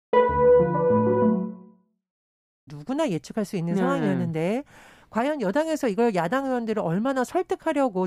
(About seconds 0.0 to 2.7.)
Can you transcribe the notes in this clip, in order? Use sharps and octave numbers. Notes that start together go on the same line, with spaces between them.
A3 B4
D2
D3
F3
D4
A2
F#3
A3